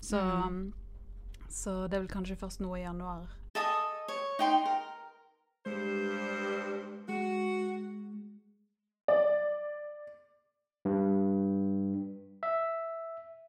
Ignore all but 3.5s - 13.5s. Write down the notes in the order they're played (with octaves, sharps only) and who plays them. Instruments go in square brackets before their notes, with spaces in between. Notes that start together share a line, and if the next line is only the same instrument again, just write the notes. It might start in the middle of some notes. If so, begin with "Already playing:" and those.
[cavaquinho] A4 D#5 G#5 D#6
C#5
D#4 G5 C6
A#4
[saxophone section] G2 C5 [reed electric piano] G#3
[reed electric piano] G#3 [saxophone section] F#4
[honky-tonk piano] D5
[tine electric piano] G2
E5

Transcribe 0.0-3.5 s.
Så, mm. så, det er vel kanskje først nå i januar,